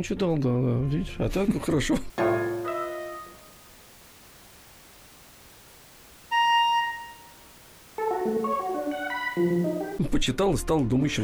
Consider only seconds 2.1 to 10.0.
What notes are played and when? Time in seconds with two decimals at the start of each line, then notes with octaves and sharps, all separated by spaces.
2.18 C2 A2 F4 C#5
2.65 B4 D#5 E5
6.32 A#5
7.98 A4
8.11 F#4
8.25 A3
8.44 C#5
8.59 F#4
8.74 D4
8.91 F#5
9.10 B5
9.37 F3
9.50 F3
9.64 D#4
9.80 G4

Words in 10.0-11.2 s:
почитал и стал думающим